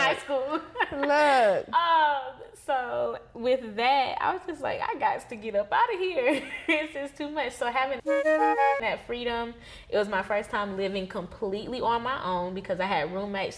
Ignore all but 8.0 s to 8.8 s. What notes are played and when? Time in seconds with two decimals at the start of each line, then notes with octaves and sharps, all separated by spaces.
8.06 D#4 C#5
8.23 D#4 D#5
8.39 A#4 G#5
8.56 C#5 G#5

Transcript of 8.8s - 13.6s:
that freedom, it was my first time living completely on my own because I had roommates